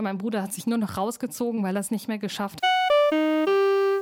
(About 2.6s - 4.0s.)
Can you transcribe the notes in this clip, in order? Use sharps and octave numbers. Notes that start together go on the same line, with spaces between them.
F#5
D5
D#4
G4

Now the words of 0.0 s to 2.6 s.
Mein Bruder hat sich nur noch rausgezogen, weil er es nicht mehr geschafft